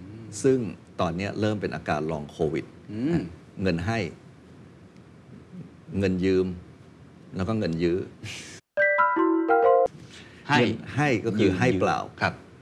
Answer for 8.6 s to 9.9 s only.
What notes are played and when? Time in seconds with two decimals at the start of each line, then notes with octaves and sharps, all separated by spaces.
8.77 D5 G6 B6
8.98 B5 E6 F6
9.16 E4 F#4 C6
9.49 A#4 F5 G5 F6
9.63 A#4 C5 F5 C6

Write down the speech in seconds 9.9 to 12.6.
ให้เงินให้ก็คือให้เปล่าครับ